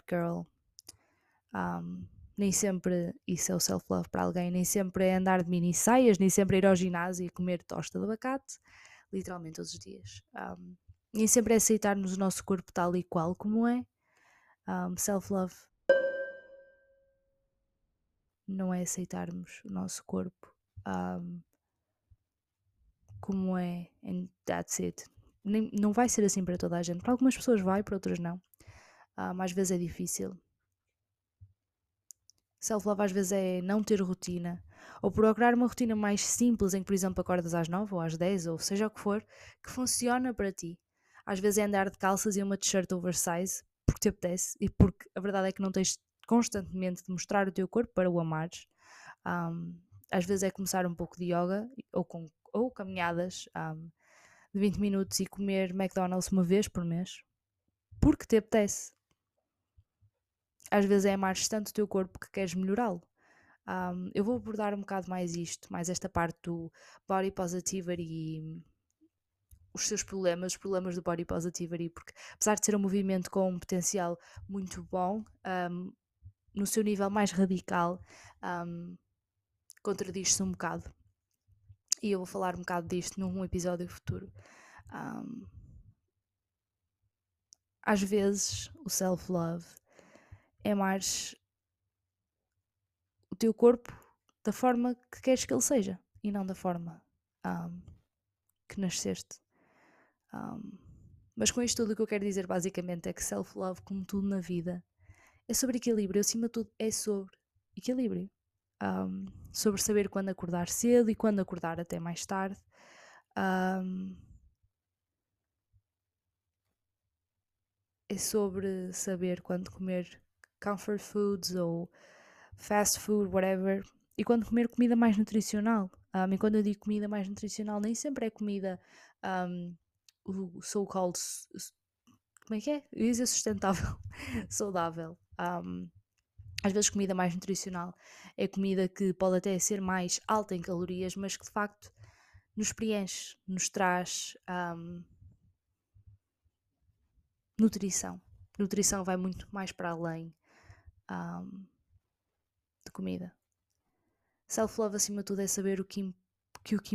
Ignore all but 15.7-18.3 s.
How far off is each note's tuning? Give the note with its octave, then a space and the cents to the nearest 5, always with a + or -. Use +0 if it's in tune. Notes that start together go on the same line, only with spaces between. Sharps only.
C#5 -30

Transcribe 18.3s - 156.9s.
não é aceitarmos o nosso corpo um, como é, and that's it. Nem, não vai ser assim para toda a gente. Para algumas pessoas vai, para outras não. Um, às vezes é difícil. Self-love às vezes é não ter rotina, ou procurar uma rotina mais simples em que, por exemplo, acordas às 9 ou às 10 ou seja o que for, que funciona para ti. Às vezes é andar de calças e uma t-shirt oversize porque te apetece e porque a verdade é que não tens constantemente de mostrar o teu corpo para o amares. Um, às vezes é começar um pouco de yoga ou, com, ou caminhadas um, de 20 minutos e comer McDonald's uma vez por mês porque te apetece às vezes é amares tanto o teu corpo que queres melhorá-lo. Um, eu vou abordar um bocado mais isto, mais esta parte do body positivity e os seus problemas, os problemas do body positivity, porque apesar de ser um movimento com um potencial muito bom, um, no seu nível mais radical, um, contradiz-se um bocado. E eu vou falar um bocado disto num episódio futuro. Um, às vezes, o self-love é mais o teu corpo da forma que queres que ele seja e não da forma um, que nasceste. Um, mas com isto tudo o que eu quero dizer basicamente é que self-love, como tudo na vida, é sobre equilíbrio. Acima de tudo, é sobre equilíbrio. Um, sobre saber quando acordar cedo e quando acordar até mais tarde. É sobre saber quando comer comfort foods ou fast food, whatever, e quando comer comida mais nutricional. Um, e quando eu digo comida mais nutricional, nem sempre é comida um, o so-called. Como é que é? Eu ia dizer sustentável, saudável. Um, às vezes, comida mais nutricional é comida que pode até ser mais alta em calorias, mas que de facto nos preenche, nos traz um, nutrição. Nutrição vai muito mais para além um, de comida. Self-love, acima de tudo, é saber o que, que o que